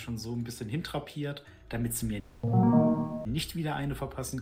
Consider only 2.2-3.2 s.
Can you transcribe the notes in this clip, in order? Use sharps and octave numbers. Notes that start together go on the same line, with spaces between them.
A#2
F#3
A#3
D#3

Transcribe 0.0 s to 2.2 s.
schon so ein bisschen hintrapiert, damit sie mir